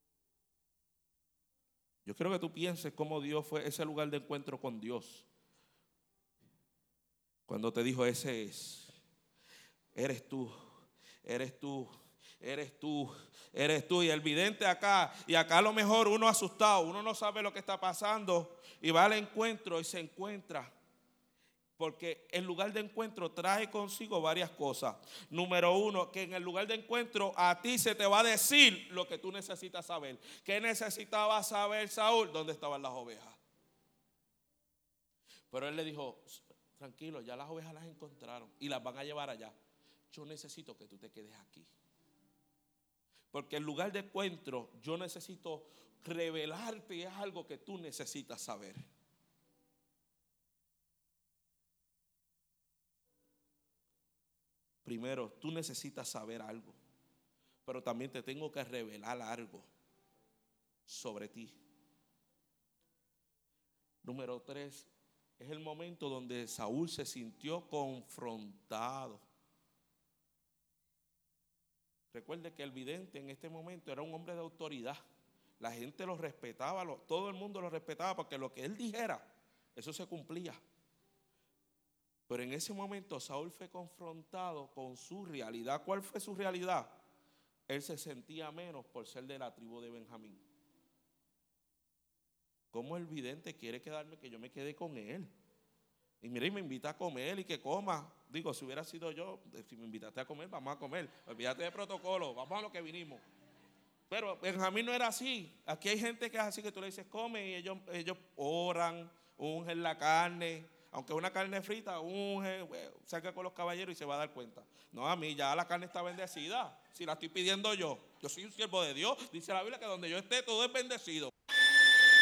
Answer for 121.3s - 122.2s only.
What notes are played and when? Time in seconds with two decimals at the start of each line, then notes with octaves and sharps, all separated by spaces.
121.51 A6